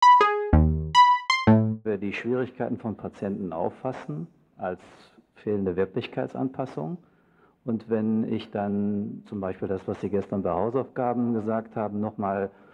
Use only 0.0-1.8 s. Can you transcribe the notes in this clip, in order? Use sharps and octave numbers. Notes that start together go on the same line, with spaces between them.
B5
G#4
D#2
B5
C6
A2